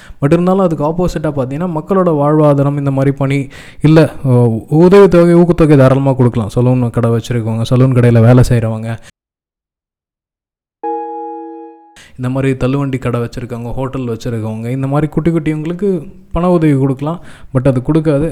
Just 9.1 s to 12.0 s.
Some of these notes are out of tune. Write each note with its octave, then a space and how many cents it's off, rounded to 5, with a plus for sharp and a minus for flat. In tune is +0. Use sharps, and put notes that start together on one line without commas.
E4 +0 A#4 +0 G#5 +0